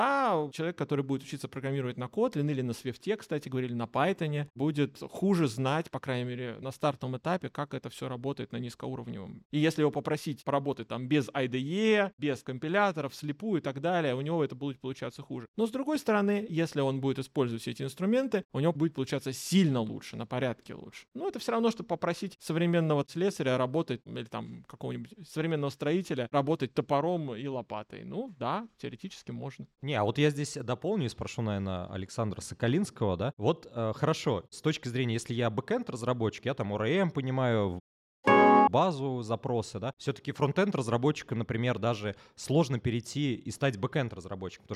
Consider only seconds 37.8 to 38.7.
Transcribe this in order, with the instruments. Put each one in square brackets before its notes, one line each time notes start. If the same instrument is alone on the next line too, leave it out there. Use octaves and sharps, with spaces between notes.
[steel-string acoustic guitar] B2 [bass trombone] G#3 [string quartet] C#4 [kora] C#5